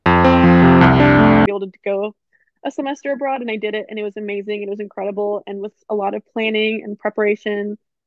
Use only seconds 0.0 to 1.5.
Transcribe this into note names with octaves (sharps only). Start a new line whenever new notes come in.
F2
C4
F3
C3
C2
D4
A3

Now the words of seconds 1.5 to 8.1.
be able to go a semester abroad, and I did it, and it was amazing. It was incredible. And with a lot of planning and preparation,